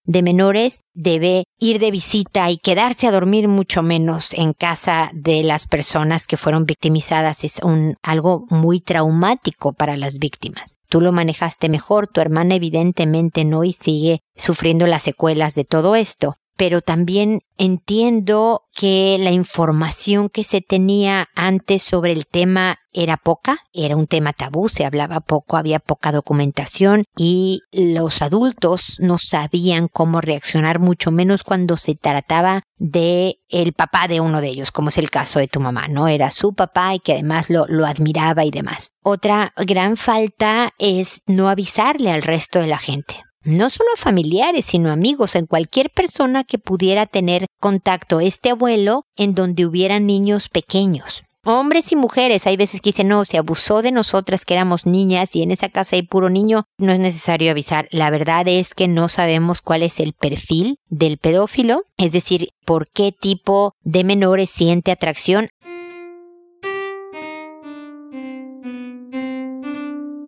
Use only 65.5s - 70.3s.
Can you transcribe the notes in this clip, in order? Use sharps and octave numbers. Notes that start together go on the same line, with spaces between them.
F4
G4
D#4
D4
C4
B3
C4
D4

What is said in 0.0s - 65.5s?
de menores debe ir de visita y quedarse a dormir mucho menos en casa de las personas que fueron victimizadas. Es un, algo muy traumático para las víctimas. Tú lo manejaste mejor, tu hermana evidentemente no y sigue sufriendo las secuelas de todo esto pero también entiendo que la información que se tenía antes sobre el tema era poca, era un tema tabú, se hablaba poco, había poca documentación y los adultos no sabían cómo reaccionar, mucho menos cuando se trataba de el papá de uno de ellos, como es el caso de tu mamá, ¿no? Era su papá y que además lo, lo admiraba y demás. Otra gran falta es no avisarle al resto de la gente no solo a familiares, sino amigos, en cualquier persona que pudiera tener contacto este abuelo en donde hubiera niños pequeños. Hombres y mujeres, hay veces que dicen, no, se abusó de nosotras que éramos niñas y en esa casa hay puro niño, no es necesario avisar. La verdad es que no sabemos cuál es el perfil del pedófilo, es decir, por qué tipo de menores siente atracción.